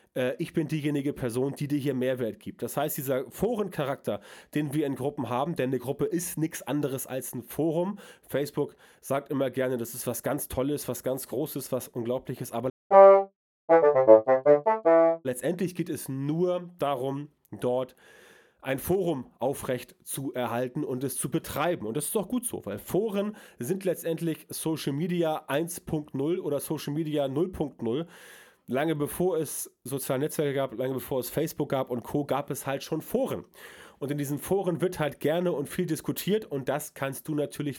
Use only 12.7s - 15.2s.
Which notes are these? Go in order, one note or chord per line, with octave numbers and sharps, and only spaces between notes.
G3
E3
D3
C3
A2
C3
D3
A3
E3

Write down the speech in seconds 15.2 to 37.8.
letztendlich geht es nur darum, dort ein Forum aufrecht zu erhalten und es zu betreiben. Und das ist auch gut so, weil Foren sind letztendlich Social Media 1.0 oder Social Media 0.0. Lange bevor es soziale Netzwerke gab, lange bevor es Facebook gab und Co., gab es halt schon Foren. Und in diesen Foren wird halt gerne und viel diskutiert und das kannst du natürlich